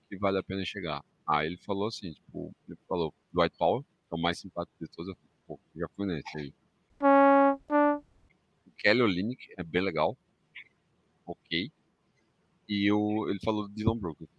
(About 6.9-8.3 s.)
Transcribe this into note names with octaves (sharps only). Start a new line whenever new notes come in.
C#4
D4